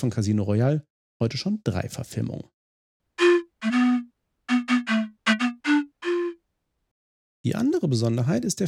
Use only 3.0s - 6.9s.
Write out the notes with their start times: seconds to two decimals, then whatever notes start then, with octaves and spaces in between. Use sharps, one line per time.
3.20 F4
3.63 A3
3.71 B3
4.49 B3
4.69 B3
4.88 A3
5.27 A3
5.40 B3
5.66 D4
6.04 F4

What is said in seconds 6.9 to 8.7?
Die andere Besonderheit ist der